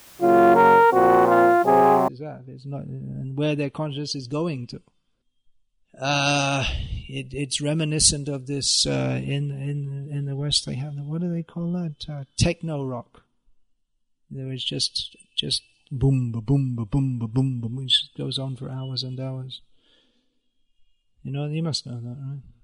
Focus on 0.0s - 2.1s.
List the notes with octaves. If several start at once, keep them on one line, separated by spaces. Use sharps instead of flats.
C#3 F#3 A#3 F4
A#4
A#2 F3 C4 F#4
F4
C3 F#3 C4 G#4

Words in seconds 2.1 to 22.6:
is at. It's not, and where their consciousness is going to. Uh, it, it's reminiscent of this, uh, in, in, in the West they have, what do they call that? Uh, techno rock. There is just, just boom, ba boom, ba boom, ba boom, ba boom. It goes on for hours and hours. You know, you must know that, right?